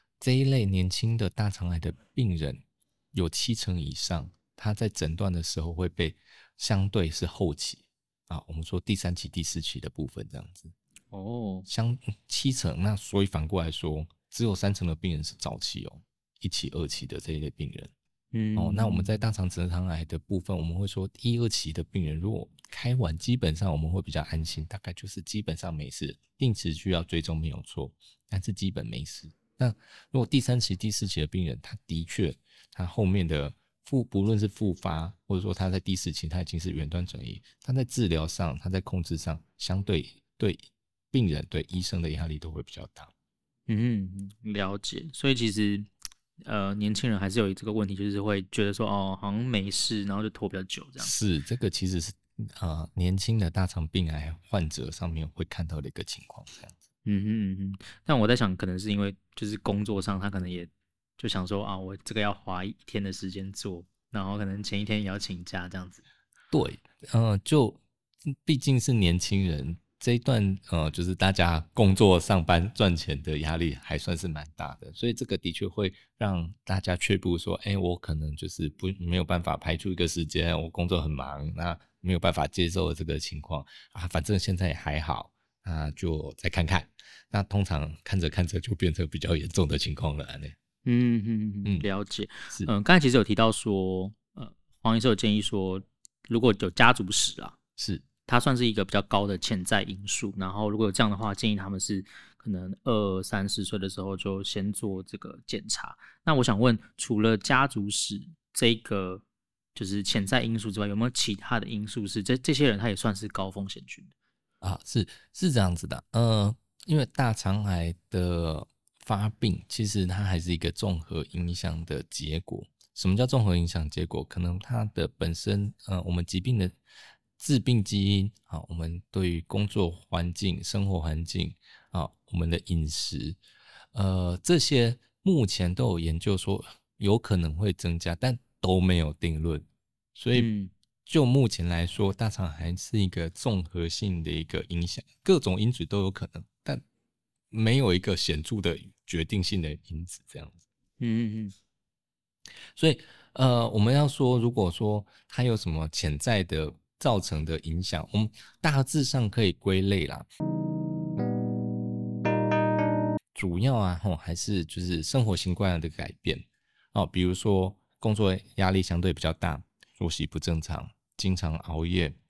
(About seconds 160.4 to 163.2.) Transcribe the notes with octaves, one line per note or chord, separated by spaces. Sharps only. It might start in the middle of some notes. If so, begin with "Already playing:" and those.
Already playing: C#3 E3 G3 B3 D#4
A#2 G3 B3
A#2 G3 A#3 D#4
D#4
D4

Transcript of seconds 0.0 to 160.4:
这一类年轻的大肠癌的病人，有七成以上，他在诊断的时候会被相对是后期啊，我们说第三期、第四期的部分这样子。哦，相七成，那所以反过来说，只有三成的病人是早期哦，一期、二期的这一类病人。嗯，哦，那我们在大肠直肠癌的部分，我们会说一二期的病人，如果开完，基本上我们会比较安心，大概就是基本上没事，定期需要追踪没有错，但是基本没事。那如果第三期、第四期的病人，他的确他后面的复不论是复发，或者说他在第四期他已经是远端转移，他在治疗上，他在控制上，相对对。病人对医生的压力都会比较大，嗯，了解。所以其实，呃，年轻人还是有这个问题，就是会觉得说，哦，好像没事，然后就拖比较久这样。是，这个其实是呃年轻的大肠病癌患者上面会看到的一个情况这样子。嗯哼嗯嗯。但我在想，可能是因为就是工作上，他可能也就想说啊，我这个要花一天的时间做，然后可能前一天也要请假这样子。对，呃，就毕竟是年轻人。这一段呃，就是大家工作上班赚钱的压力还算是蛮大的，所以这个的确会让大家却步，说，哎，我可能就是不没有办法排出一个时间，我工作很忙，那没有办法接受这个情况啊，反正现在也还好，那就再看看。那通常看着看着就变成比较严重的情况了，呢。嗯嗯嗯，了解。嗯，刚才其实有提到说，呃，黄医生有建议说，如果有家族史啊，是。它算是一个比较高的潜在因素，然后如果有这样的话，建议他们是可能二三十岁的时候就先做这个检查。那我想问，除了家族史这个就是潜在因素之外，有没有其他的因素是这这些人他也算是高风险群的？啊，是是这样子的，呃，因为大肠癌的发病，其实它还是一个综合影响的结果。什么叫综合影响结果？可能它的本身，呃，我们疾病的致病基因，啊，我们对于工作环境、生活环境，啊，我们的饮食，呃，这些目前都有研究说有可能会增加，但都没有定论。所以，就目前来说，大肠癌是一个综合性的一个影响，各种因子都有可能，但没有一个显著的决定性的因子，这样子。嗯嗯嗯。所以，呃，我们要说，如果说它有什么潜在的造成的影响，我们大致上可以归类啦。